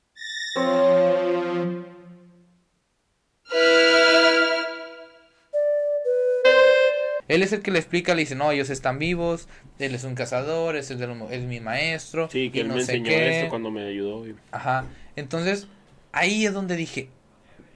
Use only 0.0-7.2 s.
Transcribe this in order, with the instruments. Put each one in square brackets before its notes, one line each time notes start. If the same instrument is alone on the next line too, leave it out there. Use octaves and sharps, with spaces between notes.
[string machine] A6 A#6
[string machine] F3 [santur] C4 C#5
[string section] E4 F6 [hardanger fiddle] B4
[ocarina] D5
B4
[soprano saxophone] C5 [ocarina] D5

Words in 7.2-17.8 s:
Él es el que le explica, le dice, no, ellos están vivos, él es un cazador, es, el de los- es mi maestro. Sí, que él no me enseñó qué". esto cuando me ayudó. y- Ajá. Entonces, ahí es donde dije,